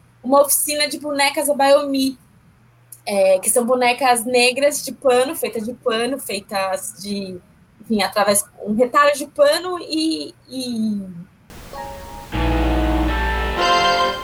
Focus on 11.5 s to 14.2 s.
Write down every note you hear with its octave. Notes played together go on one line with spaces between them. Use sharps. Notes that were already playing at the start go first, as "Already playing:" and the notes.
C#5 G#5 A#5
A#1 G#2 E3 A5
G3 A4
F4 C5 C6 G6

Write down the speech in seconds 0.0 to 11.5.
uma oficina de bonecas Abayomi, é, que são bonecas negras de pano, feitas de pano, feitas de, enfim, através um retalho de pano e, e